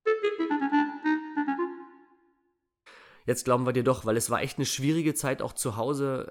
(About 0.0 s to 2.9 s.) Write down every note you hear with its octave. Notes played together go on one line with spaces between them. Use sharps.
A4
G#4
E4
D4
C#4
D4
D#4
D4
C#4
F4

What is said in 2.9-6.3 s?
Jetzt glauben wir dir doch, weil es war echt eine schwierige Zeit auch zu Hause.